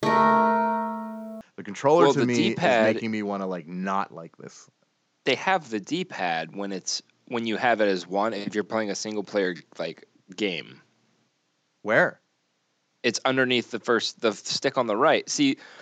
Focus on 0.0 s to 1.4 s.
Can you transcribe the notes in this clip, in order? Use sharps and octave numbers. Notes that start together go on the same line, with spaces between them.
A3 A#4